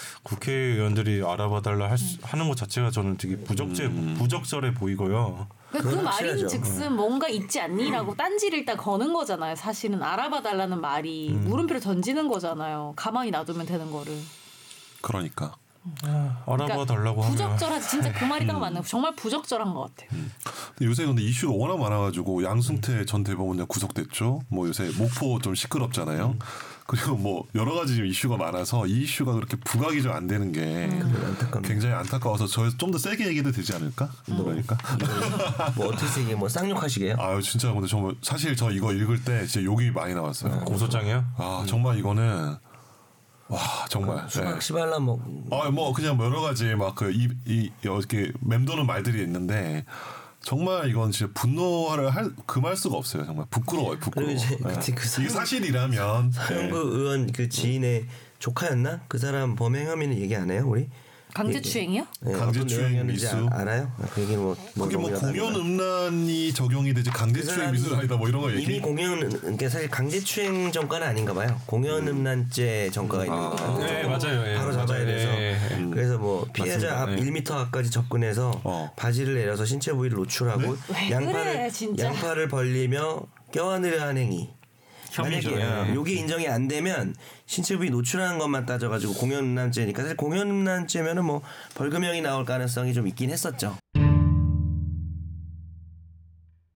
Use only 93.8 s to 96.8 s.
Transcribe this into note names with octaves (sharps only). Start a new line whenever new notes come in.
E2 G#2 D3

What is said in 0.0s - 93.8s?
국회의원들이 알아봐 달라 할 수- 하는 것 자체가 저는 되게 부적절 부적절해 보이고요. 그 말인. 즉슨 뭔가 있지 않니라고 딴지를 일단 거는 거잖아요. 사실은 알아봐 달라는 말이 물음표를 던지는 거잖아요. 가만히 놔두면 되는 거를. 그러니까 알아봐 달라고 하면 부적절하지 진짜 그 말이 딱 맞는 거. 정말 부적절한 것 같아요. 근데 요새 근데 이슈가 워낙 많아가지고 양승태 전 대법원장 구속됐죠. 뭐 요새 목포 좀 시끄럽잖아요. 그리고 뭐 여러 가지 이슈가 많아서 이 이슈가 그렇게 부각이 좀 안 되는 게 안타깝네요. 굉장히 안타까워서 저 좀 더 세게 얘기도 되지 않을까? 그러니까. 뭐 어떻게 이게 뭐 쌍욕하시게요? 아유 진짜 근데 정말 사실 저 이거 읽을 때 진짜 욕이 많이 나왔어요. 공소장이요? 아 정말 이거는 와 정말. 수박 네. 시발라 뭐 아, 뭐 그냥 뭐 여러 가지 막 그 이 이 이렇게 맴도는 말들이 있는데 정말 이건 진짜 분노를 할 금할 수가 없어요. 정말 부끄러워요. 부끄러워. 이제 네. 그때 그 이게 사실이라면 서영구 의원 그 지인의 조카였나? 그 사람 범행 혐의는 얘기 안 해요, 우리? 강제추행이요? 네, 강제추행 미수. 아- 알아요? 아, 그 얘기는 뭐, 뭐 그게 뭐. 공연 음란이 적용이 되지 그 강제추행 사람이 미수가 아니다 뭐 이런 거 이미 얘기. 공연 그러니까 사실 강제추행 전과는 아닌가 봐요. 공연 음 란죄 전과가 있는 거예요. 네, 맞아요. 예, 바로 잡아야 맞아요. 돼서 예, 예. 그래서 뭐 피해자 앞 맞습니다. 예. 1m 앞까지 접근해서 어. 바지를 내려서 신체 부위를 노출하고 왜 양팔을 그래. 양팔을 벌리며 껴안으려 한 행위. 혐의죠. 만약에 예. 요게 인정이 안 되면 신체 부위 노출하는 것만 따져가지고 공연 음란죄니까 사실 공연 음란죄면은 뭐 벌금형이 나올 가능성이 좀 있긴 했었죠.